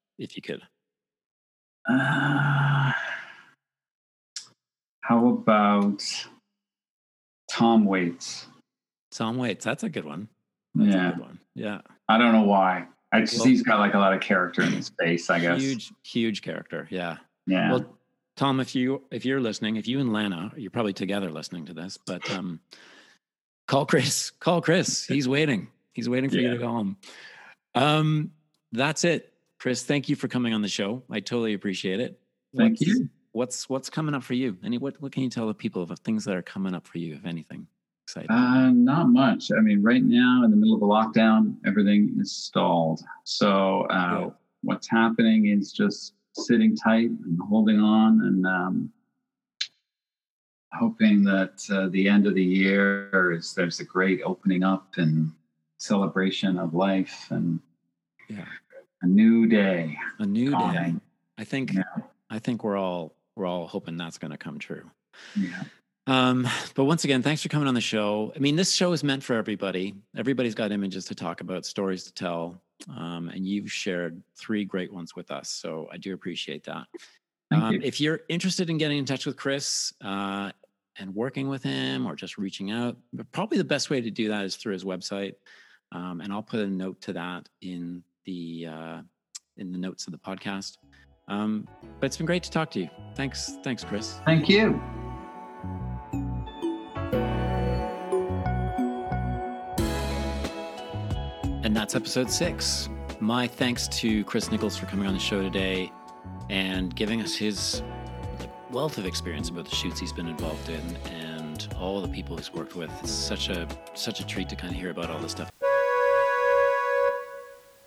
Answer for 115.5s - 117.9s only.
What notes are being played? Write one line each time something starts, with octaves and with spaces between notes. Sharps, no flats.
B4 C#5